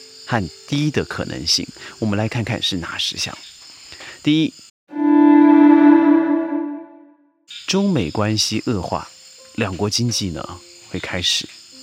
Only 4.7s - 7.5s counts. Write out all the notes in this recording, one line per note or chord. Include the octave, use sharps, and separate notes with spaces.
D4 E4